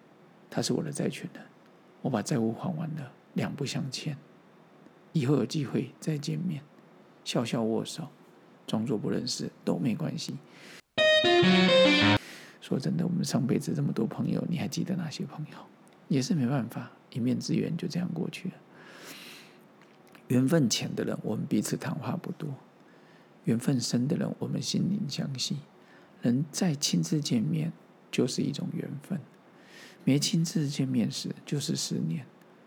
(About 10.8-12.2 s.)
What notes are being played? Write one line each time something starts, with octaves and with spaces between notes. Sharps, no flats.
D#5
F4
F#3
C5
D4
G#2